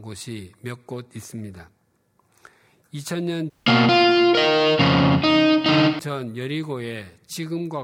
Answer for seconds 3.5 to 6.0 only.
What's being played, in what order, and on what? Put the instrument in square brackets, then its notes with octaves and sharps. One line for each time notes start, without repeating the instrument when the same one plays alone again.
[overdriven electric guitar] B2 A#3
F4
A#4 D#5
F2 C#3
D#4
D3 D#4